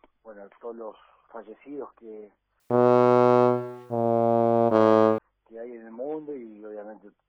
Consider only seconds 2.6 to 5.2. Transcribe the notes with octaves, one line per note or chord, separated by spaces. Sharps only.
B2
A#2
A2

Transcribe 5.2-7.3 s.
que hay en el mundo y obviamente